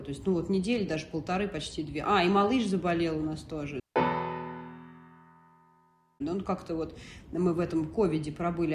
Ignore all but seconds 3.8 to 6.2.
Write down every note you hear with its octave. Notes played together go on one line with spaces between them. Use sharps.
E2 B2 F#3 A4 B4